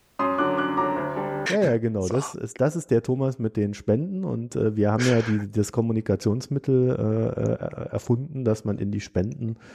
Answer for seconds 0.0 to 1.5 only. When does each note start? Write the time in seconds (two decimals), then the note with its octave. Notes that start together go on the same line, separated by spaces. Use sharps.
0.19 F#2 C6 D#6
0.38 D3 F#3 D6 F#6
0.57 F#2 D6 F#6
0.77 D3 F#3 A#5 D6
0.96 D2
1.16 D3 G3